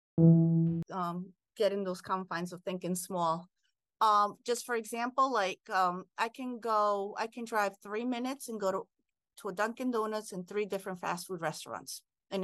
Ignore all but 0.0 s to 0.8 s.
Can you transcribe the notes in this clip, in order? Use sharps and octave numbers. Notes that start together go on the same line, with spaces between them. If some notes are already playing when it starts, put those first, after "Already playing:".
E3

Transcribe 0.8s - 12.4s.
um get in those confines of thinking small. Um just for example like um i can go i can drive three minutes and go to to a dunkin donuts and three different fast food restaurants in